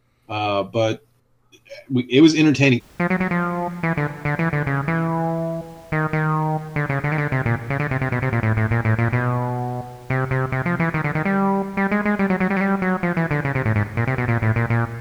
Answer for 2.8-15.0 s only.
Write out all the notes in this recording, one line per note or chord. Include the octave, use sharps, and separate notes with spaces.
F3
F#3
F#3
F3
E3
D3
D3
E3
D3
C#3
E3
D#3
D#3
D3
C#3
D3
D#3
D3
C3
A#2
C#3
D3
C3
C3
B2
C3
A#2
A2
A2
A#2
A2
A#2
B2
C3
C3
C3
F3
E3
D#3
D3
D#3
G3
G3
G#3
G#3
G3
F#3
F#3
G3
F#3
G3
F#3
F3
E3
D3
C#3
C3
A2
G#2
A#2
C3
B2
A#2
A2
A#2
A#2